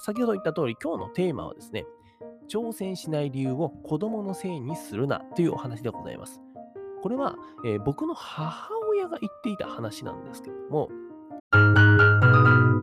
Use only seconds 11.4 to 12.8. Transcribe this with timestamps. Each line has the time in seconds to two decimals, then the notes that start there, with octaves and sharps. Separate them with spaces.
11.53 G#2 F6
11.76 G#2 F#6
11.99 G#2 F6
12.22 B2 F6
12.33 D#6
12.45 B3 F6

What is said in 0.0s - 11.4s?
先ほど言った通り、今日のテーマはですね、挑戦しない理由を子供のせいにするなというお話でございます。これは、えー僕の母親が言っていた話なんですけども、